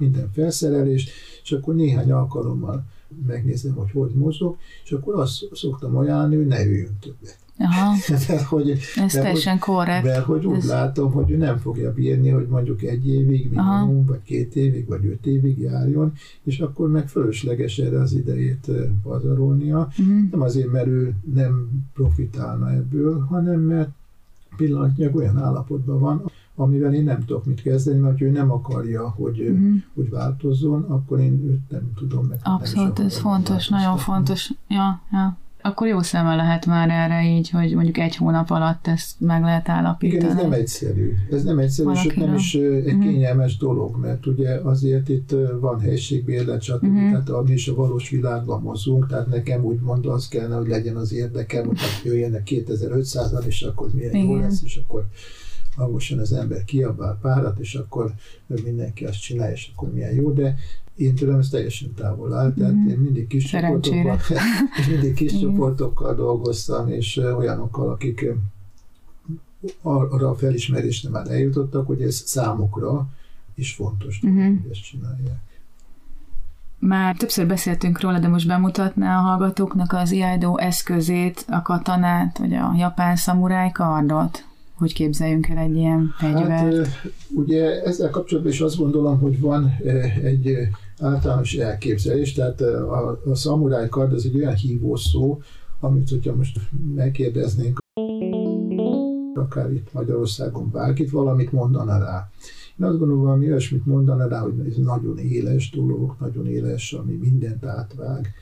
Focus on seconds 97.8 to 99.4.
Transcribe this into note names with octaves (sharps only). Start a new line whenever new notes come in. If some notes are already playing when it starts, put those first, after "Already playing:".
A3
A3
F#3
A3
E4
F#3
A3
B3
C#4